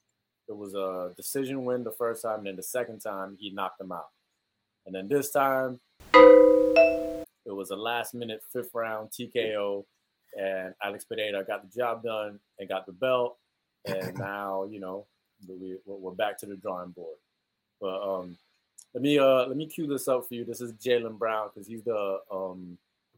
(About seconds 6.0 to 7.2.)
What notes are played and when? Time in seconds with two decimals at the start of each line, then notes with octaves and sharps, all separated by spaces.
6.14 D#4 B4 C5 B5
6.76 E5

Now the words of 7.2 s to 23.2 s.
it was a last minute fifth round TKO, and Alex Pereira got the job done and got the belt. And now you know we, we're back to the drawing board. But um, let me uh let me cue this up for you. This is Jaylen Brown because he's the um